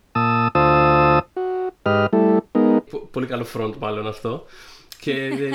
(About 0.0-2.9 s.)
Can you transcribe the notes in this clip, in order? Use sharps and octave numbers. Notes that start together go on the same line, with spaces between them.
A#2 A5 D#6 E6
D2 F4 C5 A5 D#6 E6
F#4
G#2 G4 B4 D#5 F6
G3 A3 E4 A4
G#3 B3 D#4 A#4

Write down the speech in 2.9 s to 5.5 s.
πο- πολύ καλό front μάλλον αυτό. Και ε,